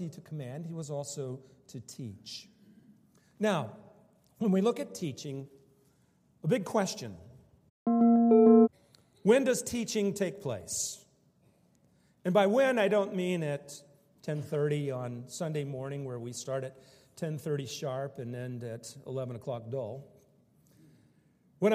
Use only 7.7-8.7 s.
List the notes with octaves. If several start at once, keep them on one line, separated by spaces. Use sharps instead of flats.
A#3
A#3
A#3
A4
A#3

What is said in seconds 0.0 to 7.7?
he to command, he was also to teach. Now, when we look at teaching, a big question